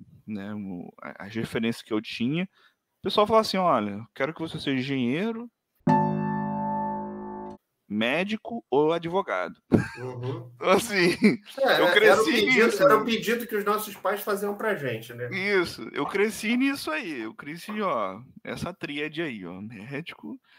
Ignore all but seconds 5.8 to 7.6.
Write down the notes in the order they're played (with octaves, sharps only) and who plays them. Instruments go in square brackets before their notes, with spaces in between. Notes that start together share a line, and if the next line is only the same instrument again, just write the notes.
[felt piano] G#1 A5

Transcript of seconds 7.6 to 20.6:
médico ou advogado. Uhum. Então, assim, é, eu cresci era pedido, nisso. Era o pedido que os nossos pais faziam pra gente, né? Isso, eu cresci nisso aí. Eu cresci, ó, essa tríade aí, ó, médico,